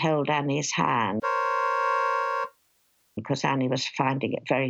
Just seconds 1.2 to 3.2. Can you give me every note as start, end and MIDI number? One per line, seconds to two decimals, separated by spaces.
1.23 2.43 70
1.23 2.43 72
1.23 2.43 73